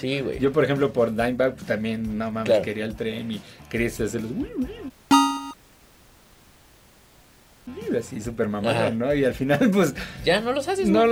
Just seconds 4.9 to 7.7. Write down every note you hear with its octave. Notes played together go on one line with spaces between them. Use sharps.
C#4 A#5 D#6